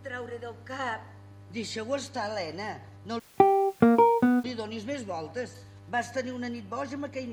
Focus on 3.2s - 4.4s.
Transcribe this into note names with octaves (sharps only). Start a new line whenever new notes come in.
G4
A#3
A#4
B3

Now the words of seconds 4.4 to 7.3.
li donis més voltes. Vas tenir una nit boja amb aquell